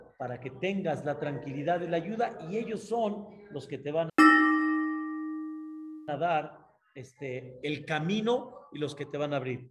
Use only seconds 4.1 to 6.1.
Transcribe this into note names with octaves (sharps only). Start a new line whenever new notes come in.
D#4 D6 A#6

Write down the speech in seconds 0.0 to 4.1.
Para que tengas la tranquilidad y la ayuda y ellos son los que te van